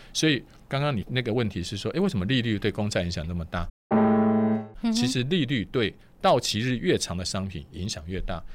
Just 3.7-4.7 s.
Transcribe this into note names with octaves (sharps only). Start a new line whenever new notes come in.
A2 G#3 A3 G4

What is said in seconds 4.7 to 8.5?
嗯、其实利率对到期日越长的商品影响越大。